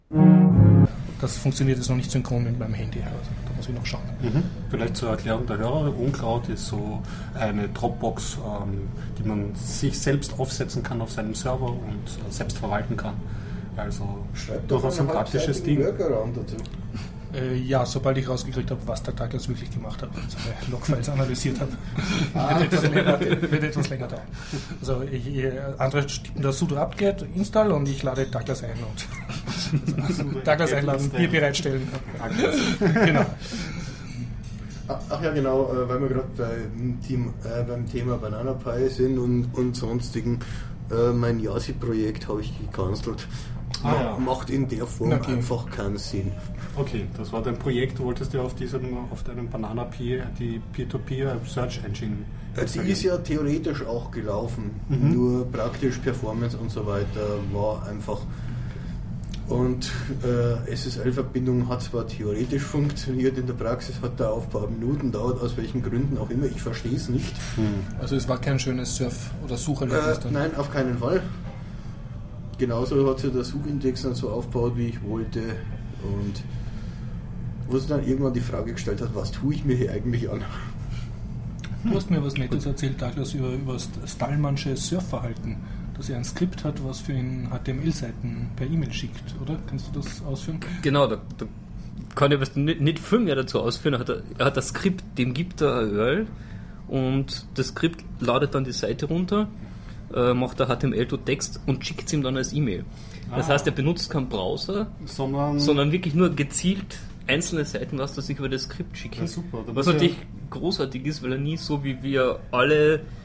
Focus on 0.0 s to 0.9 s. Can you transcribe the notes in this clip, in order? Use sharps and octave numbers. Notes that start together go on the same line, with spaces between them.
D#3 F#3
G#1 G#2 C#3 F3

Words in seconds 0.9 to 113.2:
das funktioniert jetzt noch nicht synchron mit meinem Handy. Also da muss ich noch schauen. Mhm. Vielleicht zur Erklärung der Hörer, uncloud ist so eine Dropbox, ähm, die man sich selbst aufsetzen kann auf seinem Server und äh, selbst verwalten kann. Also Schreibt doch durchaus ein praktisches Ding. Dazu. Äh, ja, sobald ich rausgekriegt habe, was der Douglas wirklich gemacht hat und seine Logfiles analysiert habe, Ah. wird, etwas länger, wird etwas länger dauern. Also ich, andere tippen das sudo apt-get install und ich lade Douglas ein und Douglas einladen, Bier bereitstellen. genau. Ach ach ja, genau, äh, weil wir gerade beim, Team- äh, beim Thema Banana Pie sind und, und sonstigen. Äh, mein Yasi-Projekt habe ich gecancelt. Ah, ja. Macht in der Form Okay. einfach keinen Sinn. Okay, das war dein Projekt. Du wolltest ja auf diesem, auf deinem Banana Pi die Peer-to-Peer Search Engine. Äh, Die ist ja theoretisch auch gelaufen, Mhm. nur praktisch Performance und so weiter war einfach. Und äh, SSL-Verbindung hat zwar theoretisch funktioniert, in der Praxis hat der Aufbau Minuten dauert, aus welchen Gründen auch immer, ich verstehe es nicht. Also es war kein schönes Surf- oder Sucherlebnis Äh, dann. nein, auf keinen Fall. Genauso hat sich der Suchindex dann so aufgebaut, wie ich wollte. Und wo sie dann irgendwann die Frage gestellt hat, was tue ich mir hier eigentlich an? Du hast mir was Nettes erzählt, Douglas, über, über das Stallmannsche Surfverhalten, dass er ein Skript hat, was für ihn HTML-Seiten per E-Mail schickt, oder? Kannst du das ausführen? Genau, da, da kann ich was nicht, nicht viel mehr dazu ausführen. Er hat, er hat das Skript, dem gibt er ein URL und das Skript ladet dann die Seite runter, äh, macht da HTML to Text und schickt es ihm dann als E-Mail. Das Ah. heißt, er benutzt keinen Browser, Sondern, sondern wirklich nur gezielt einzelne Seiten, was er sich über das Skript schickt. Ja, super. Was natürlich ja- großartig ist, weil er nie so wie wir alle